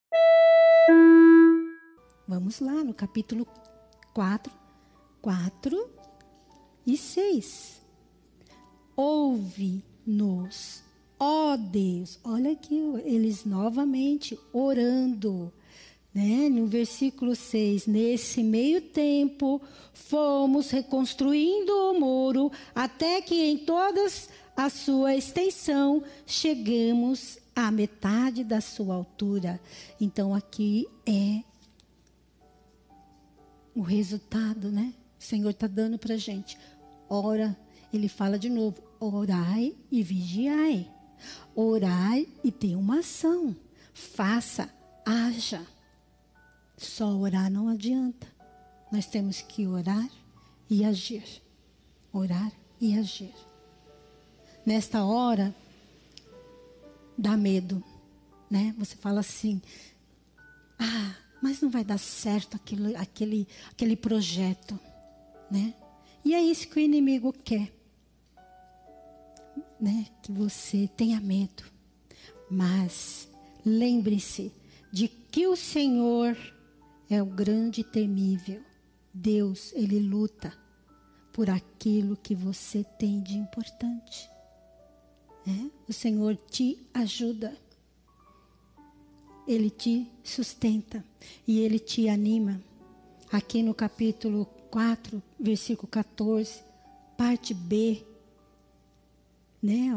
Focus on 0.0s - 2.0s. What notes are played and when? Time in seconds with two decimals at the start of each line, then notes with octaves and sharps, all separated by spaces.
0.14 E5
0.88 E4